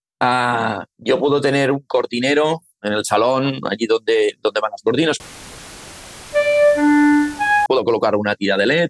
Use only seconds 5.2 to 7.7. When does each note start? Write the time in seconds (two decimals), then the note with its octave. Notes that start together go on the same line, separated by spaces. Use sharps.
6.35 D5
6.77 D4
7.40 G#5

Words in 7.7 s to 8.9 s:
puedo colocar una tira de LED.